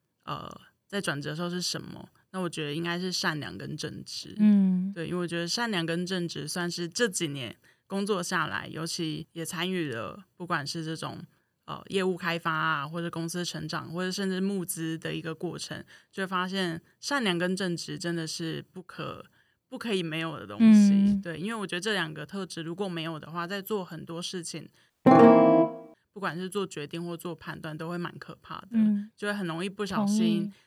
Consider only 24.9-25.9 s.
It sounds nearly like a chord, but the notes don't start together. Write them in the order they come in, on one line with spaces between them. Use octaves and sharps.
C4 E3 D#3 A#3 E4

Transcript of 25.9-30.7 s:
不管是做决定或做判断，都会蛮可怕的，嗯，就会很容易不小心